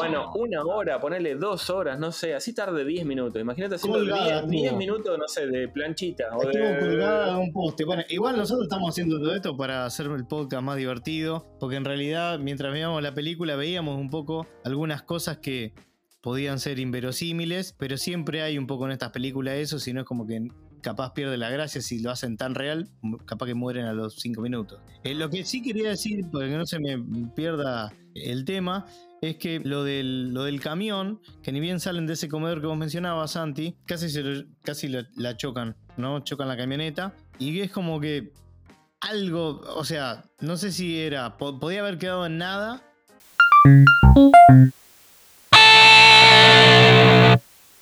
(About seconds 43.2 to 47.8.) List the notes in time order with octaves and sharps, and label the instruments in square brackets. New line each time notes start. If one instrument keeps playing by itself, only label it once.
[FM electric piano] F6
D6
C#3
F6
C2
C#4
F5
C3
[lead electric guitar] B1 A4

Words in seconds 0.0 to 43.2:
Bueno, una hora, ponele dos horas, no sé, así tarde 10 minutos. Imagínate haciendo 10, minutos, no sé, de planchita. O de... colgada un poste. Bueno, igual nosotros estamos haciendo todo esto para hacer el podcast más divertido, porque en realidad mientras veíamos la película veíamos un poco algunas cosas que podían ser inverosímiles, pero siempre hay un poco en estas películas eso, si no es como que capaz pierde la gracia si lo hacen tan real, capaz que mueren a los 5 minutos. Eh, lo que sí quería decir, para que no se me pierda el tema es que lo del, lo del camión, que ni bien salen de ese comedor que vos mencionabas, Santi, casi, casi la chocan, ¿no? Chocan la camioneta. Y es como que algo, o sea, no sé si era, podía haber quedado en nada